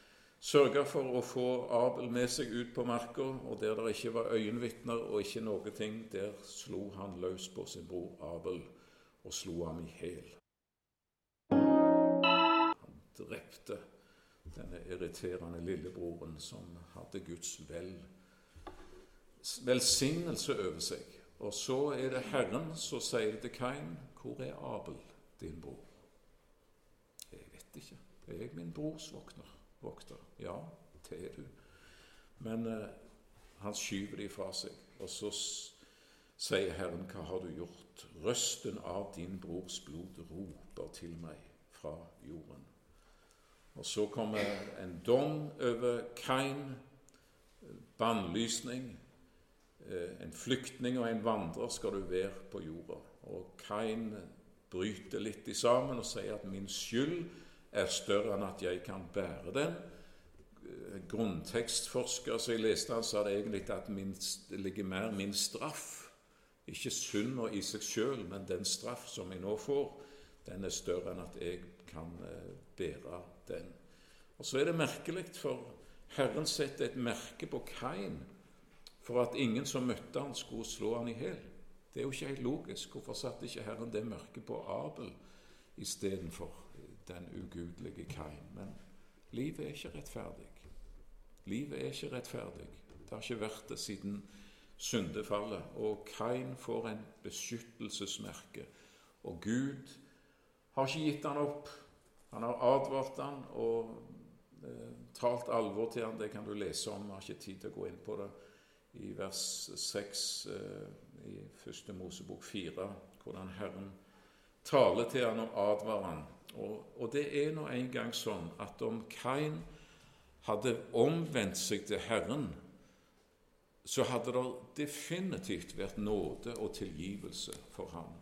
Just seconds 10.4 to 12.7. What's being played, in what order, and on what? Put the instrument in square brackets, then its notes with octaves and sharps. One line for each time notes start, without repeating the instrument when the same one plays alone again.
[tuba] F3 [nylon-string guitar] C#4 [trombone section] D#4
[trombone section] E4 [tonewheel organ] A5 B5 E6